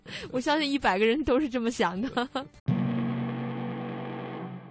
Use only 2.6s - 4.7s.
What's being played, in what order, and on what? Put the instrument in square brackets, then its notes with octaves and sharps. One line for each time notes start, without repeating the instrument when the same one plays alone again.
[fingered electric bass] C3 F3 F#3 A#3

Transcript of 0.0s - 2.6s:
我相信一百个人都是这么想的。